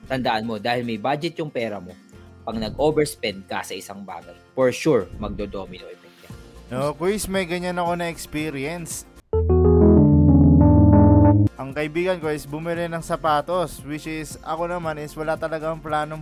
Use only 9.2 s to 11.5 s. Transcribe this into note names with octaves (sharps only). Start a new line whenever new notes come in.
E2 A4
E2 F#4
E2 G#4
G#3 E4
D3 D4
E2
E2 C#4
E2
G#2 D4
G#2
G#3 D4
G#2
D4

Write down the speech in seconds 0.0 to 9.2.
Tandaan mo, dahil may budget yung pera mo, pag nag-overspend ka sa isang bagay, for sure, magdo-domino effect yan. No, quiz, may ganyan ako na experience.